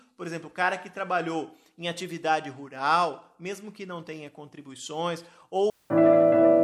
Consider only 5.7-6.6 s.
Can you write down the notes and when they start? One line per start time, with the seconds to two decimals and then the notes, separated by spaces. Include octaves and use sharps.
5.90 A2 E3 B3 D5
5.98 E5
6.05 D5
6.13 E5
6.20 D5
6.32 A2 E3 B3 E5
6.43 D5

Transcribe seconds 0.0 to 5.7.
Por exemplo, o cara que trabalhou em atividade rural, mesmo que não tenha contribuições, ou